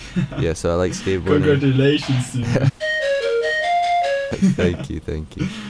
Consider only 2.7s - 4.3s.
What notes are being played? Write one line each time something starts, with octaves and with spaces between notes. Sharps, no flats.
D#5
C#5
A#4
D#5
F5
F5
C#5